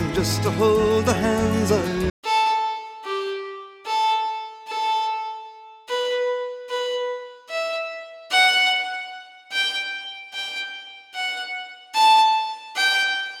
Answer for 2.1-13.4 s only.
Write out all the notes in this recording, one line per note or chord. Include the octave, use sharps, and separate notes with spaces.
A4
G4
A4
A4
B4
B4
E5
F#5
G5
G5
F#5
A5
G5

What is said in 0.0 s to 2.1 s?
just to hold the hands I